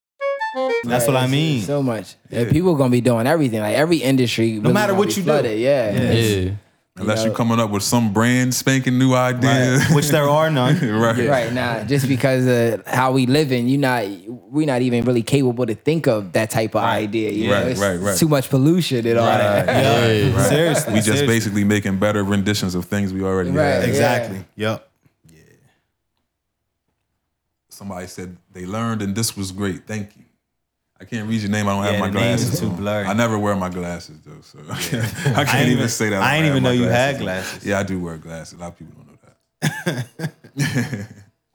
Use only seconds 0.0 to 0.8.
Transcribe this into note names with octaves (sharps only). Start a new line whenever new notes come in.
C#5
A5
C4
A#4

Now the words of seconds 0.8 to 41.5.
That's what I mean. So much. Yeah, people gonna be doing everything. Like every industry, no matter what you do. Yeah, Yeah. Unless know- you're coming up with some brand spanking new idea. Right. Which there are none. right. right now just because of how we living you're not we're not even really capable to think of that type of idea you Right, know? It's right, right. too much pollution and all that Yeah. Right. Seriously. We just seriously. basically making better renditions of things we already Right. have. Exactly. Yep. Somebody said they learned and this was great. Thank you. I can't read your name. I don't Yeah, have my the name is glasses. too blurry. I never wear my glasses though, so I can't, I even even- say that. I ain't don't even know you had on. glasses. Yeah, I do wear glasses. A lot of people don't know that.